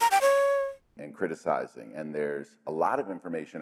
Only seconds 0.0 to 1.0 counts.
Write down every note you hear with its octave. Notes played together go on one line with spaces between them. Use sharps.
A#5
G5
C#5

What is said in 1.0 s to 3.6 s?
and criticizing. And there's a lot of information